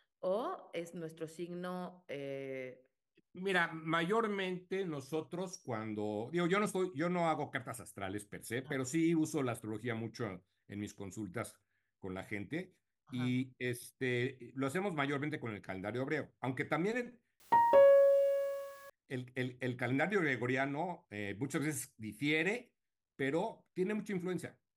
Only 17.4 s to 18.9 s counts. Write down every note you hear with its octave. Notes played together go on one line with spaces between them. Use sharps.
A#5
C#5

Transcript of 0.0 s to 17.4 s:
o es nuestro signo? eh, Mira, mayormente nosotros cuando, digo, yo no estoy, yo no hago cartas astrales per se, ah, pero sí uso la astrología mucho en mis consultas con la gente Ajá. y este, lo hacemos mayormente con el calendario hebreo, aunque también el,